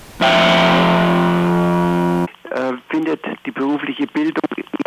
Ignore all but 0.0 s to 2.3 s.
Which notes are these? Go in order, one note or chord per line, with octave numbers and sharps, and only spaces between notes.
F2 E5 G5